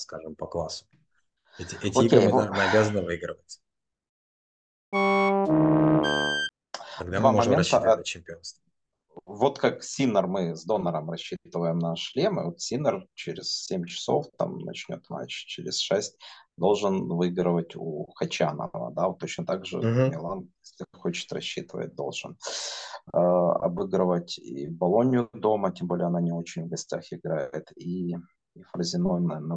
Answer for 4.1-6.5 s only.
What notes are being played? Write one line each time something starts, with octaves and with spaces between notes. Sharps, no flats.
G3 C#6
D2 D#3 D#4
G6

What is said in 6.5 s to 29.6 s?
Тогда мы можем момента, рассчитывать на чемпионство. Вот как Синер мы с Донором рассчитываем на шлемы, вот Синер через 7 часов там начнет матч, через 6 должен выигрывать у Хачанова, да, вот точно так же угу. Милан, если хочет рассчитывать, должен э, обыгрывать и Болонию дома, тем более она не очень в гостях играет, и, и Фразино на, на